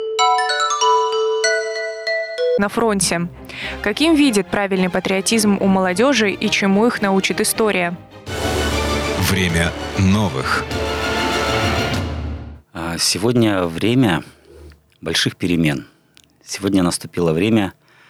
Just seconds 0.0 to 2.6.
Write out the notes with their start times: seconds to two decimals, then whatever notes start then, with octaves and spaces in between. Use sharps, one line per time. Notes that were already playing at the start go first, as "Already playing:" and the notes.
Already playing: A4
0.19 F#5 B5 E6
0.38 A6
0.49 D5 F#6
0.60 E6
0.70 D6
0.81 A4 B5
1.12 A4
1.44 E5 F#6 B6
1.76 E5
2.07 E5
2.38 B4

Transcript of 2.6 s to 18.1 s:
на фронте? Каким видит правильный патриотизм у молодежи и чему их научит история? Время новых. А, сегодня время больших перемен. Сегодня наступило время